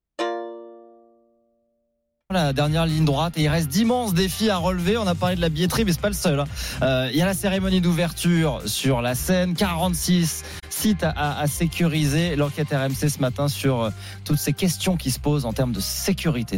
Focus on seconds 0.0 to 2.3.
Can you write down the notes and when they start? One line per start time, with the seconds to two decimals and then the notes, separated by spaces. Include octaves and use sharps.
0.19 A#3 F4 D5